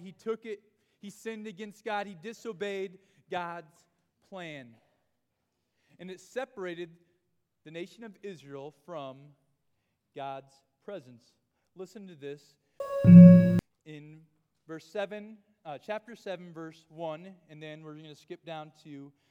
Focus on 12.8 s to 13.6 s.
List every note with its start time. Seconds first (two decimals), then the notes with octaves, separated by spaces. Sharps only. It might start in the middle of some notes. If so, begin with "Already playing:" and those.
Already playing: C#5
13.05 A2 F3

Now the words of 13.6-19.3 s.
in verse 7, uh, chapter 7, verse 1, and then we're going to skip down to